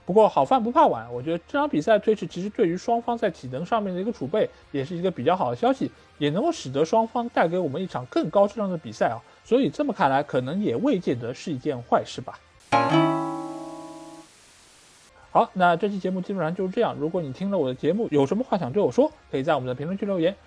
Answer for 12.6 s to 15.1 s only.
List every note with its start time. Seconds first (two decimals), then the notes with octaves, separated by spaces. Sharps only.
12.72 A#2 C#4 D4 G#5
12.89 D#3 C#4 E4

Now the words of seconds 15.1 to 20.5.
好，那这期节目基本上就是这样。如果你听了我的节目，有什么话想对我说，可以在我们的评论区留言。